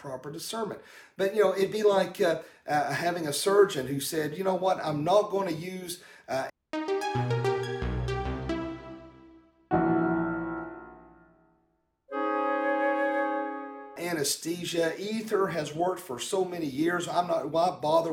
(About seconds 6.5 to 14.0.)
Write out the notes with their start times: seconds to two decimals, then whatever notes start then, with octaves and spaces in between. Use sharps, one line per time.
6.73 D#4
6.88 G4
7.01 G#5
7.15 B2
7.31 A#4
7.44 G4
7.63 G#6
7.82 B1
8.08 G4
8.25 C2
8.49 E4
9.71 A#1 E3 F#4
12.11 C#4 D#4 G#4 C5 C#5